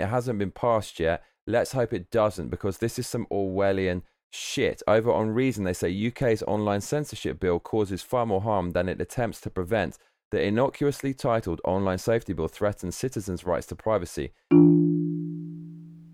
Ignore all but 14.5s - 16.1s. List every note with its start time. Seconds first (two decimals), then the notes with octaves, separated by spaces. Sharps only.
14.51 E3 D4 F4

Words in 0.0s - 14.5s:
It hasn't been passed yet. Let's hope it doesn't because this is some Orwellian shit. Over on Reason, they say UK's online censorship bill causes far more harm than it attempts to prevent. The innocuously titled Online Safety Bill threatens citizens' rights to privacy